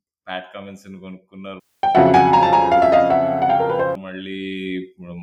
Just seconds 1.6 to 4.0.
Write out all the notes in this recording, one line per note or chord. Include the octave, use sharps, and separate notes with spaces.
G5
F2 C#3 F#3 E5 F#5
F#5 G#5
G#5 A#5
A5
G#5 A#5
F5
E5
D#5 F5
E5 F#5
F#5
F5 G5
A#4
B4
C5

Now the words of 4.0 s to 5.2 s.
మళ్ళీ